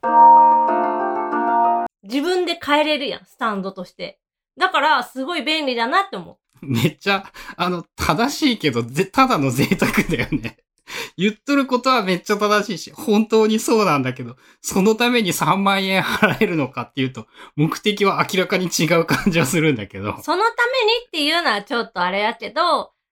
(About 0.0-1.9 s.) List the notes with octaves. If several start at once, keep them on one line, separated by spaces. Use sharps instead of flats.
A#3 D#4 C5
D5
D#5
D5
A3 D4 F4 D#5
F4
G4
A4
A#3 D4 F4 A#4
F5
D#5